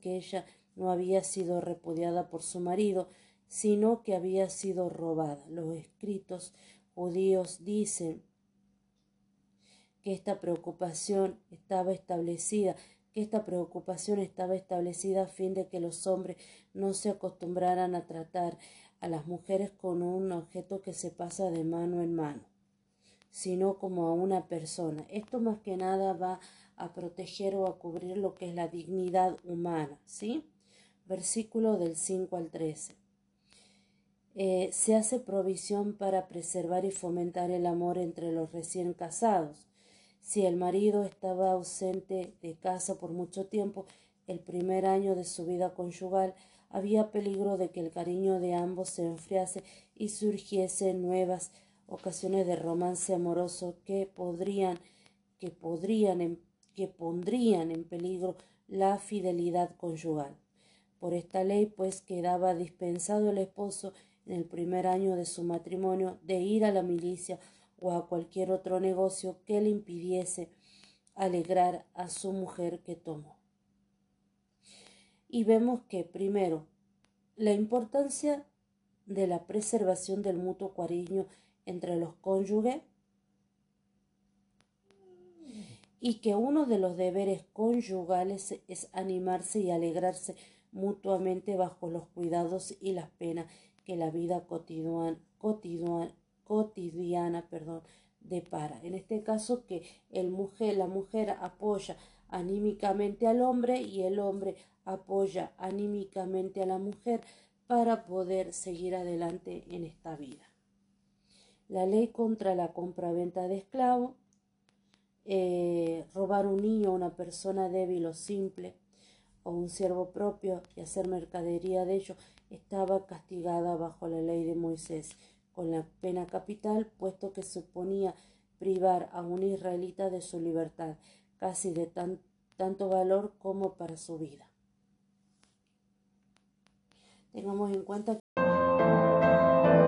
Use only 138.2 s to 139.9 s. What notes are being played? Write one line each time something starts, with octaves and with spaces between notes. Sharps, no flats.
F2 C5
E3 A3 C4 C5 E5
F2 C5 E5
E3 A3 C4 B4 D5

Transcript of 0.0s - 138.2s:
que ella no había sido repudiada por su marido, sino que había sido robada. Los escritos judíos dicen que esta preocupación estaba establecida, que esta preocupación estaba establecida a fin de que los hombres no se acostumbraran a tratar a las mujeres con un objeto que se pasa de mano en mano, sino como a una persona. Esto más que nada va a proteger o a cubrir lo que es la dignidad humana, ¿sí? Versículo del 5 al 13. Eh, se hace provisión para preservar y fomentar el amor entre los recién casados. Si el marido estaba ausente de casa por mucho tiempo, el primer año de su vida conyugal, había peligro de que el cariño de ambos se enfriase y surgiese nuevas ocasiones de romance amoroso que podrían, que podrían, que pondrían en peligro la fidelidad conyugal. Por esta ley, pues, quedaba dispensado el esposo en el primer año de su matrimonio de ir a la milicia o a cualquier otro negocio que le impidiese alegrar a su mujer que tomó. Y vemos que, primero, la importancia de la preservación del mutuo cariño entre los cónyuges y que uno de los deberes conyugales es animarse y alegrarse mutuamente bajo los cuidados y las penas que la vida cotidiana, cotidiana perdón, depara. En este caso que el mujer, la mujer apoya anímicamente al hombre y el hombre apoya anímicamente a la mujer para poder seguir adelante en esta vida. La ley contra la compraventa de esclavos, eh, robar un niño una persona débil o simple, o un siervo propio y hacer mercadería de ello estaba castigada bajo la ley de Moisés con la pena capital, puesto que suponía privar a un israelita de su libertad, casi de tanto valor como para su vida. Tengamos en cuenta